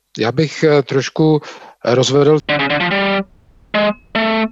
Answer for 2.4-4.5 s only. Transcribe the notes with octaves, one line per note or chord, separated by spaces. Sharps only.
D3
C#3
D3
F3
G3
G#3
A3